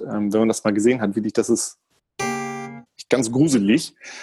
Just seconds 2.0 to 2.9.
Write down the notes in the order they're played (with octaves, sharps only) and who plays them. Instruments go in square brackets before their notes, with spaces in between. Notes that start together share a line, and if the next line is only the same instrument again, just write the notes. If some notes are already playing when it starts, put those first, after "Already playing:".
[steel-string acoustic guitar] C#3 A#3 [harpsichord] G4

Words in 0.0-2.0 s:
Ähm, wenn man das mal gesehen hat, wie dich das ist